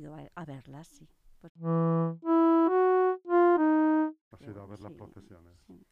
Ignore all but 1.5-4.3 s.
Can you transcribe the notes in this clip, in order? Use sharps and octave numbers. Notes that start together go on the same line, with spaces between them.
E3
E4
F#4
F4
D#4